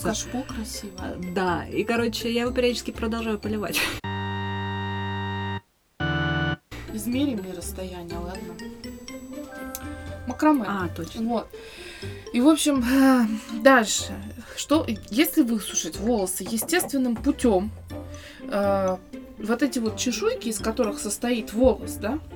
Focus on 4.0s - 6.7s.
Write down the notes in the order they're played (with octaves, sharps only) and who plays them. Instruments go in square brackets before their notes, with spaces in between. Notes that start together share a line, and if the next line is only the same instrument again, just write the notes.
[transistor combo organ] G2 A#5
E2 D3 F#5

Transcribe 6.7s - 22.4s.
Измерим мне расстояние, ладно? Макраме. А, точно. Вот. И, в общем, дальше. Что, если высушить волосы естественным путем, э, вот эти вот чешуйки, из которых состоит волос, да,